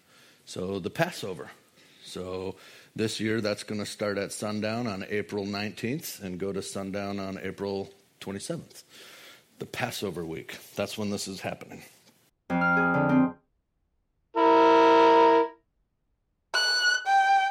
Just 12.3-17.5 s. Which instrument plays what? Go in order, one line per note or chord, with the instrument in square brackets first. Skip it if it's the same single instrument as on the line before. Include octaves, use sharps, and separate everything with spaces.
[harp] F2
F6
G#4
D3
C4
[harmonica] E4 A#4
[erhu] F#6
G5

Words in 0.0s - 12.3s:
so the Passover. So this year, that's going to start at sundown on April 19th and go to sundown on April 27th. The Passover week. That's when this is happening.